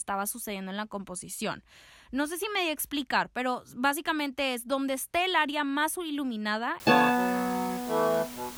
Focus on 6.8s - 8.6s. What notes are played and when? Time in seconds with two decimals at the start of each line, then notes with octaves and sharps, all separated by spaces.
6.87 D3 F3 B3 C#5 A5
7.16 F#3
7.88 E3 A3
8.35 B2